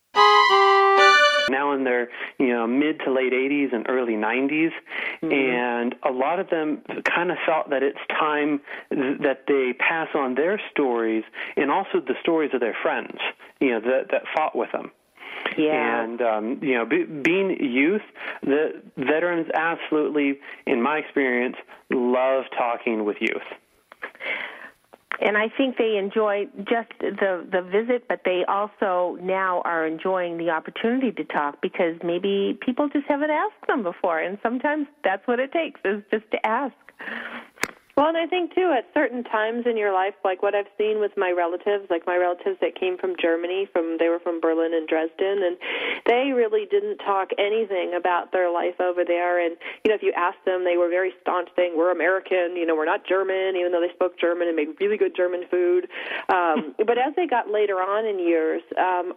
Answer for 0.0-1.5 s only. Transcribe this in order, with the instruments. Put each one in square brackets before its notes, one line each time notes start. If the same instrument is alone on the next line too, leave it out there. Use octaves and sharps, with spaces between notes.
[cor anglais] G#4 [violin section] B5 C6
[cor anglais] G4
[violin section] D5 F#6